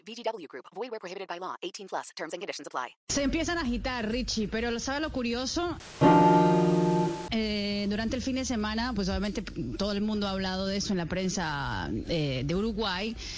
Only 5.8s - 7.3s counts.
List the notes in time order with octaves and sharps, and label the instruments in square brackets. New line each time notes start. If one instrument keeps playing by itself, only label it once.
[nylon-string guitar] D#3 F3 D4 F#4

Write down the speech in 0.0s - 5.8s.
VGW Group. Void where prohibited by law. 18 plus. Terms and conditions apply. Se empiezan a agitar, Richie, pero ¿sabe lo curioso?